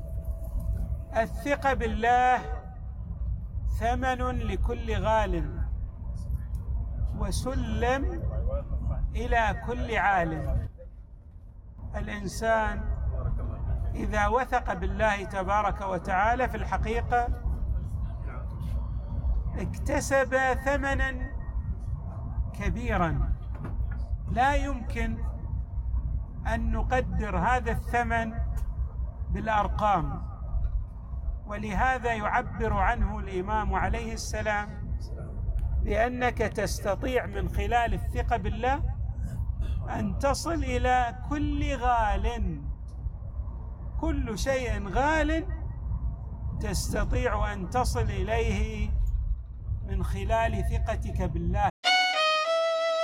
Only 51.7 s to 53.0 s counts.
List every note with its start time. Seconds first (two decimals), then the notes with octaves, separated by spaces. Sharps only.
51.84 F#5
52.15 D#5
52.46 E5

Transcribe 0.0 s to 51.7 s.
الثقة بالله ثمن لكل غال وسلم إلى كل عالم. الإنسان إذا وثق بالله تبارك وتعالى في الحقيقة اكتسب ثمنا كبيرا. لا يمكن أن نقدر هذا الثمن بالأرقام. ولهذا يعبر عنه الإمام عليه السلام بأنك تستطيع من خلال الثقة بالله أن تصل إلى كل غال كل شيء غال تستطيع أن تصل إليه من خلال ثقتك بالله